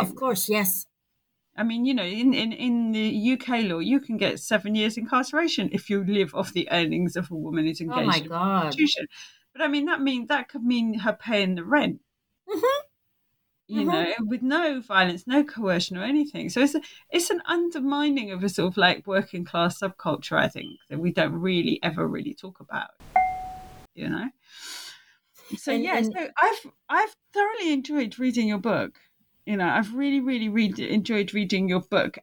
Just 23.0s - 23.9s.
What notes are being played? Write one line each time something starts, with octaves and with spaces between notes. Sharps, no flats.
F#5